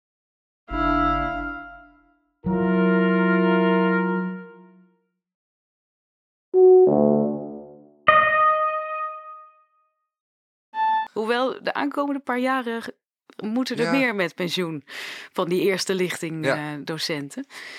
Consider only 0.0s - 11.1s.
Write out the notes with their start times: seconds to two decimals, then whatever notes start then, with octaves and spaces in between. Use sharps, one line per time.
0.71 F#1 D4 E4 F5
2.46 F#3 E4 F4 A#4
6.54 F#4
6.87 D2
8.08 D#5
10.74 A5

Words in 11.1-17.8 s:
Hoewel de aankomende paar jaren moeten er Ja. meer met pensioen van die eerste lichting eh, docenten.